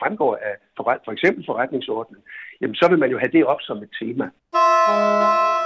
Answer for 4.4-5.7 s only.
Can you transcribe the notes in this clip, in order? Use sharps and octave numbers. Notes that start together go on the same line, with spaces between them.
F4 E5
G#3
F4